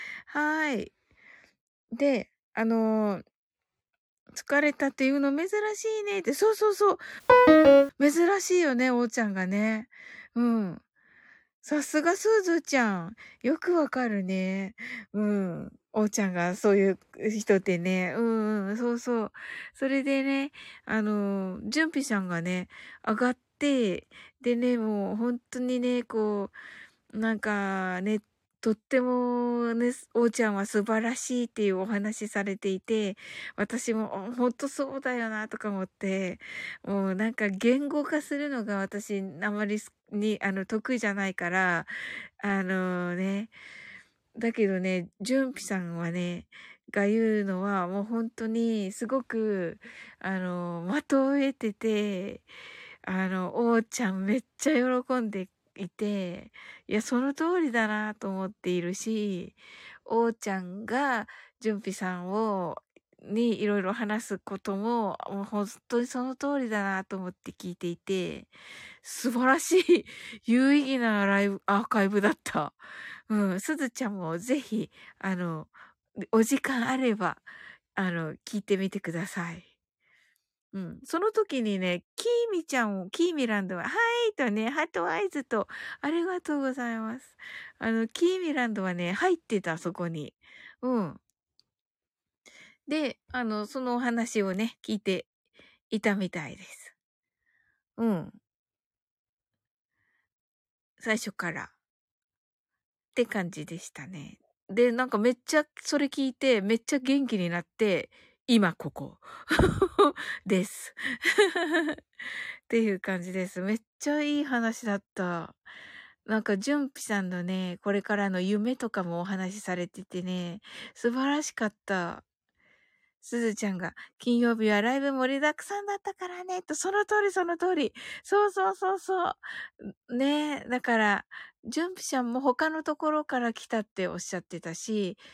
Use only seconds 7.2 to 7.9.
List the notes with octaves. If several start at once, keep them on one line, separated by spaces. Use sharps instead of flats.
B4
D#4
C#4